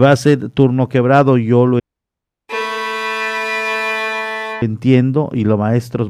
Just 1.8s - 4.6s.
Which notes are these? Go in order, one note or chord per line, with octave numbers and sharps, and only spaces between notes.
A3 B5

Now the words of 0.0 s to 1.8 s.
va a ser turno quebrado, yo lo